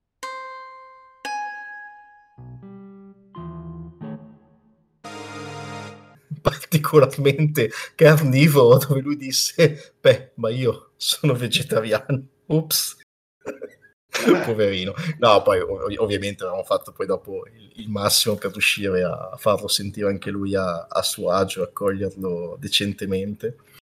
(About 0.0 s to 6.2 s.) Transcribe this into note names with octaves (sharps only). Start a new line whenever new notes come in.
C5
G#5
B1
G3
D#2 E3 F4 C6
D#3 A3 G#4 C#5
G#2 D3 A#4 F5 D#6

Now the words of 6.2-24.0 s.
particolarmente carnivoro dove lui disse beh ma io sono vegetariano ups poverino. No poi ov- ovviamente avevamo fatto poi dopo il, il, massimo per riuscire a farlo sentire anche lui a, a suo agio accoglierlo decentemente.